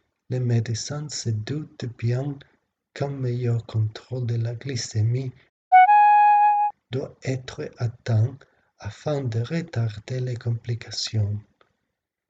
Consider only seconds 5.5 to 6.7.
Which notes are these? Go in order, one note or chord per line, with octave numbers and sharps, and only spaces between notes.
F#5
G#5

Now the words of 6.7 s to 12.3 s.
doit être atteint afin de retarder les complications.